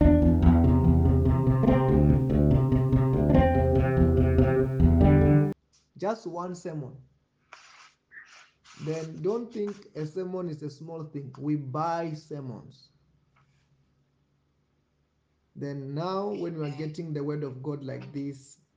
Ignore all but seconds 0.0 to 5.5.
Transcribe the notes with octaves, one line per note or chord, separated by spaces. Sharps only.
E2 D4
E2
E2
C3
E2
C3
C3
C3
A3
C3 C4
D2
C3
D2
C3
C3
C3
D2
D4
E2 C4
C3
C3
E2
C3
C3
C3
E2
D3 G3
D3